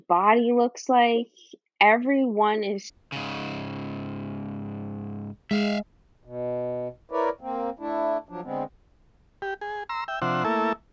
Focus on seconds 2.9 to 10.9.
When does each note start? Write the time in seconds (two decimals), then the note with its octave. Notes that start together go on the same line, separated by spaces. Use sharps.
3.12 G#2 C#3
5.51 G#3 E5 F5
6.25 B2
7.11 E4 A#4 B4 C#5 D5
7.41 A#3 C4
7.79 A3 D4 E4
8.29 F3 F#3 D4
8.44 D3 G#3 B3 C4
9.42 G4
9.61 G#4
9.89 A#5 C6 E6
10.08 E5 G5
10.22 C3 F3 D4 C5 E5 F#5
10.45 A3 A#3 E4 A4 E5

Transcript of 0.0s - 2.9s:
body looks like. Everyone is